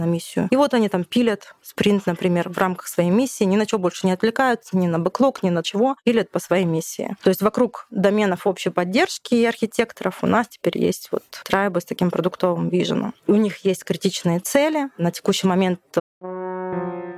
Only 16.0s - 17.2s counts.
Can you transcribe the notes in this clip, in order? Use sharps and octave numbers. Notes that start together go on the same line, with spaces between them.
F#3
F3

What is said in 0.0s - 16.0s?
миссию. И вот они там пилят спринт, например, в рамках своей миссии, ни на что больше не отвлекаются, ни на бэклог, ни на чего, пилят по своей миссии. То есть вокруг доменов общей поддержки и архитекторов у нас теперь есть вот трайбы с таким продуктовым виженом. У них есть критичные цели. На текущий момент